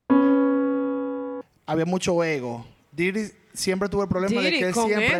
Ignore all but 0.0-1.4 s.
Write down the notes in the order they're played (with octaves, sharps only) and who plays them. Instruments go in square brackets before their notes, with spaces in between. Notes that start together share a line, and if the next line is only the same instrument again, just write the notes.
[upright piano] B3 C#4